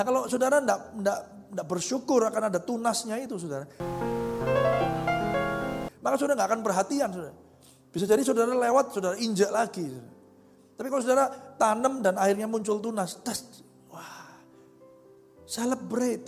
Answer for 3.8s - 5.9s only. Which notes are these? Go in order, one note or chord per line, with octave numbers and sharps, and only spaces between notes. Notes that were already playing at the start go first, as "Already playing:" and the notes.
Already playing: C3 F3 G#5
A#3
C3
C5
C#5
E5
F5
E3 G5
F5
G#3
C#5
C4